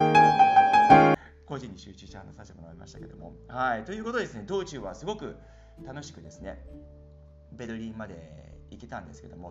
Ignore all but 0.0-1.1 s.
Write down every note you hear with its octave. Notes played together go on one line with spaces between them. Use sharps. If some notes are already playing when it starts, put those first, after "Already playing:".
Already playing: D#3 A#3 G#4 G5
G#5
G5
G5
G#5
D#3 G#3 C#4 F4 G#4 G5